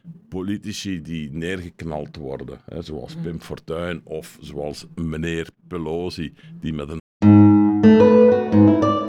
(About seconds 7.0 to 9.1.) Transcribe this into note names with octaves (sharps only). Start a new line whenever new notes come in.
G#2
A3
B4
F#4
G#2
E4
D5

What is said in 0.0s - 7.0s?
politici die neergeknald worden, hè, zoals Pim Fortuyn of zoals meneer Pelosi, die met een